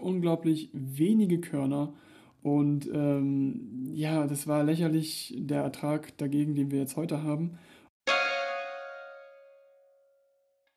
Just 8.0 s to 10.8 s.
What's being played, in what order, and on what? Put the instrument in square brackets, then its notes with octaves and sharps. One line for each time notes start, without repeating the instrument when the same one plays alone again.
[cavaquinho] C#5 D#5 F5 F#5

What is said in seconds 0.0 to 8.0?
unglaublich wenige Körner und ähm, ja, das war lächerlich der Ertrag dagegen, den wir jetzt heute haben.